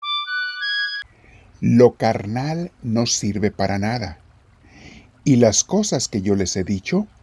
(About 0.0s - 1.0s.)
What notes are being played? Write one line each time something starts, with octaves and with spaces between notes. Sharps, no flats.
D6
F#6
G#6